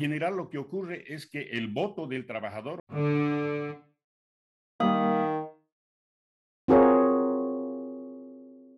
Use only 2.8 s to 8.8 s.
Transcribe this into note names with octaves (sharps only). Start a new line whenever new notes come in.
D3
D#3 G3 A#3 F5 D#6
C4 F4 F#4 G#4 A#4 C#5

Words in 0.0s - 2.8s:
general lo que ocurre es que el voto del trabajador,